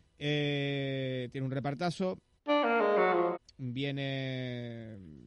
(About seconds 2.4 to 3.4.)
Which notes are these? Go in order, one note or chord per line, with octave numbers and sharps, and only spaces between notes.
D4
A#3
G#3
F#3
F3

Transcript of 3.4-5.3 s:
viene,